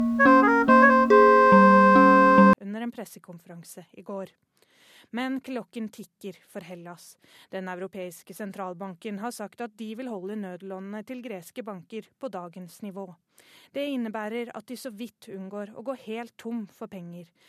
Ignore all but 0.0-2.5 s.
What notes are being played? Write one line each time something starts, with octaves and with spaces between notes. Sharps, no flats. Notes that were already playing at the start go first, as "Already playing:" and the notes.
Already playing: A#3
C#5
C#4 C5
G#4
A#4
A#3 C5
C#5
C5
G#4 C5
G3
C#4
G3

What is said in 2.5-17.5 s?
under en pressekonferanse i går. Men klokken tikker for Hellas. Den europeiske sentralbanken har sagt at de vil holde nødlånene til greske banker på dagens nivå. Det innebærer at de så vidt unngår å gå helt tom for penger,